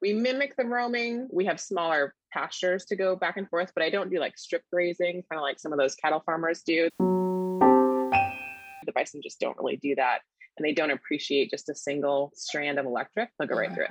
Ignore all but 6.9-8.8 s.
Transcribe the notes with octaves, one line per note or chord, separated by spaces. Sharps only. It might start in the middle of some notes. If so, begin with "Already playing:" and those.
F#3
C4 G4 A5
G5 D#7 E7